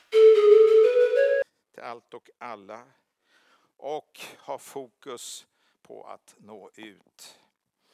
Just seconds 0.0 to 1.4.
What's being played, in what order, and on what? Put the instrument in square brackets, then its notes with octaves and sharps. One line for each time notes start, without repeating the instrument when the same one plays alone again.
[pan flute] A4
G#4
A4
A4
B4
B4
C#5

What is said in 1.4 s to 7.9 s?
till allt och alla och ha fokus på att nå ut.